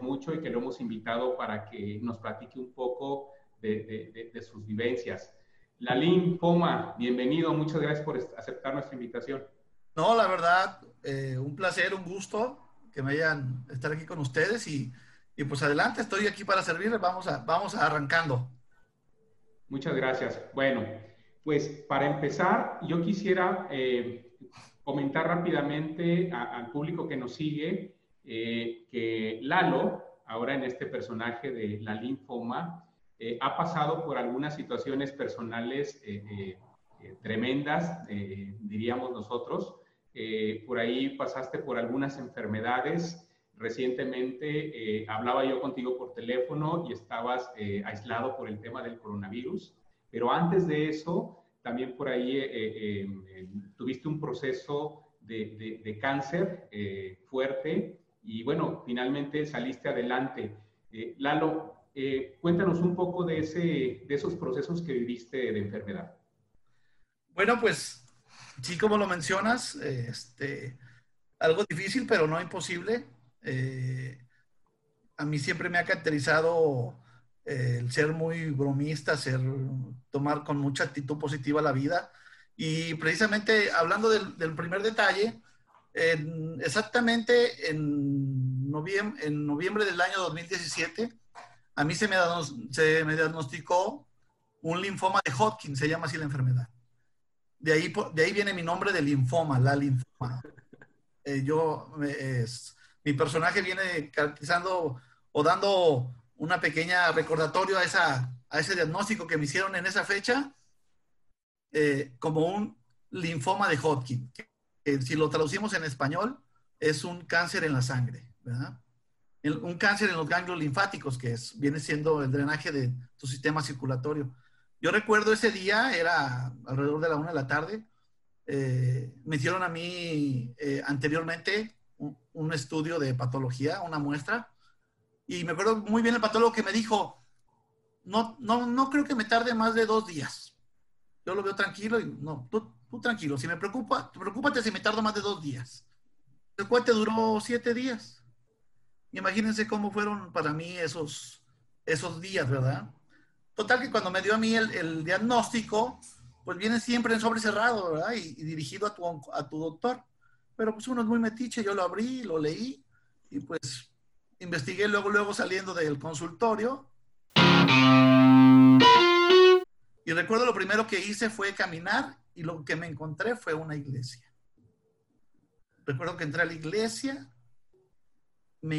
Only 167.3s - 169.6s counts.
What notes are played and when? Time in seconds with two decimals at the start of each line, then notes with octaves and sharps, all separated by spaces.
167.37 C#3 F3
167.69 C3
168.81 A#4 B5
168.95 F4
169.31 F#4